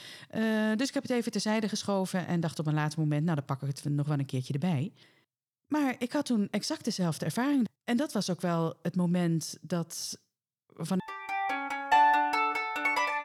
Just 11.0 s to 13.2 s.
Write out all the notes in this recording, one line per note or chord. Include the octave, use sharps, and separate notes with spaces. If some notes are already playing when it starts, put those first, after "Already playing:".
Already playing: A5
G4
G4
C#4
C#4
D4 F#5 A5
D4
A4
A4
D4
C#6
D4 B5
A5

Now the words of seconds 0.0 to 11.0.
Uh, dus ik heb het even terzijde geschoven en dacht op een later moment, nou dan pak ik het nog wel een keertje erbij. Maar ik had toen exact dezelfde ervaring. En dat was ook wel het moment dat, waarvan